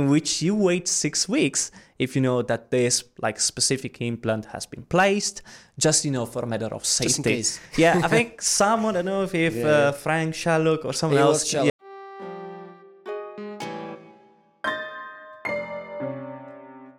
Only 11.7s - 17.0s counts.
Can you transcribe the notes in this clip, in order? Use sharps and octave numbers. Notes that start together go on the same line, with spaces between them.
G4
F3 G3
F#4 G#4 D#5
G#3
A2 E3 G3 G#5 C#7
D#5 C6 G6 A6 A#6
F1 D5 C7
C3 C#4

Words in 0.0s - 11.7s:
in which you wait six weeks if you know that this like specific implant has been placed, just you know for a matter of safety. Just in case. yeah, I think someone I don't know if, if Yeah. uh, Frank Shellock or someone else, Shellock.